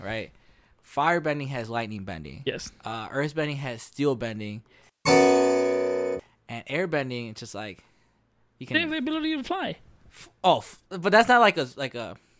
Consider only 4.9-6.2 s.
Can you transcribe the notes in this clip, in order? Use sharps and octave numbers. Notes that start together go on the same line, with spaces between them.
F#2 B3 C#4 A5 C#6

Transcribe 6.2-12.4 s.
and air bending it's just like you can. They have can. the ability to fly. Oh, f- but that's not like a like a.